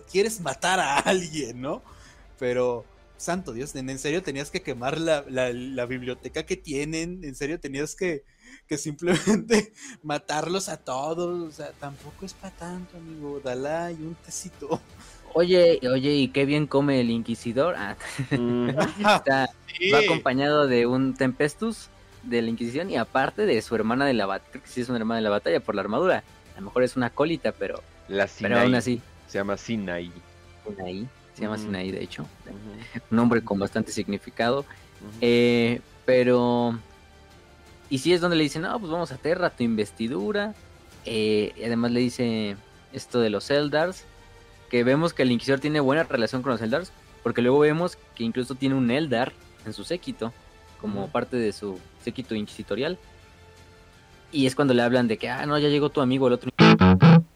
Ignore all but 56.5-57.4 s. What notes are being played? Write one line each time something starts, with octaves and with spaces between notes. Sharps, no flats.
E3 A3
F#2
C#3 E3